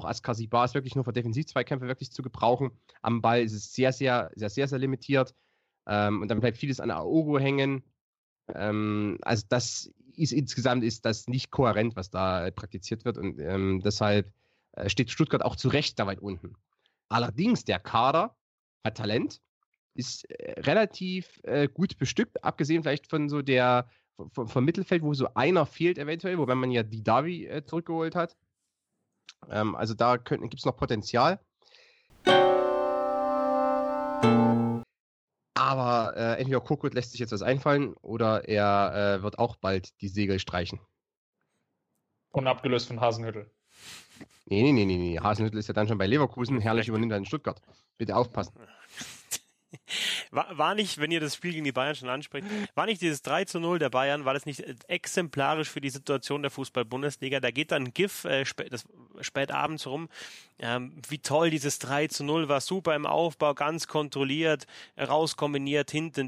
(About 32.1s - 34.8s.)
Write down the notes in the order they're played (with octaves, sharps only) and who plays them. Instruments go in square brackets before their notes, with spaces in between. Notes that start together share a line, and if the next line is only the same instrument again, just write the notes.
[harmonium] C4 D4 [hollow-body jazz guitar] F#4 C#5 G5
[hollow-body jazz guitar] A#2 A4